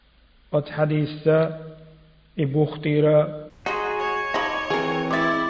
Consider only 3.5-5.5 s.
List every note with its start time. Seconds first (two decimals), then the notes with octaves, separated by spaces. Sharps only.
3.66 G#3 D#4 F#4 G#4
3.99 C#5
4.34 F3 D#4 D#5 B5 D6
4.70 E3 C4 G#4 A#4
5.11 G#3 E4 E5 D6 A6